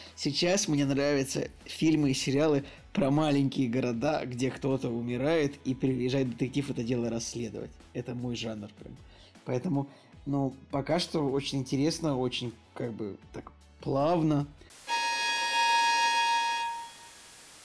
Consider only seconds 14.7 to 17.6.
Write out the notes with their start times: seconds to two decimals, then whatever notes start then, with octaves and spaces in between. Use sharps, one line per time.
14.89 G#5 A#5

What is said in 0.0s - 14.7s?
Сейчас мне нравятся фильмы и сериалы про маленькие города, где кто-то умирает и приезжает детектив это дело расследовать. Это мой жанр прям. Поэтому, ну, пока что очень интересно, очень как бы так плавно,